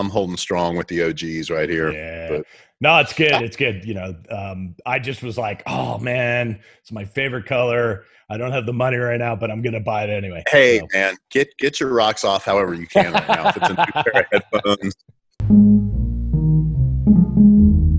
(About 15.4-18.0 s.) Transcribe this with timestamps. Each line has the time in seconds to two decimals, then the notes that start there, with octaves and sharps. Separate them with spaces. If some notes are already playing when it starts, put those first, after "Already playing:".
Already playing: G#1 G#2
15.50 G#3
15.92 A#1 A#2
16.33 D#3
16.75 C2 C3
17.07 G#3
17.15 F3
17.37 G#3
17.57 F1 D#2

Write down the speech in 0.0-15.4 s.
I'm holding strong with the OGs right here. Yeah. but- no, it's good. It's good. You know, um, I just was like, oh man, it's my favorite color. I don't have the money right now, but I'm gonna buy it anyway. Hey So, man, get get your rocks off however you can right now. If it's a new pair of headphones,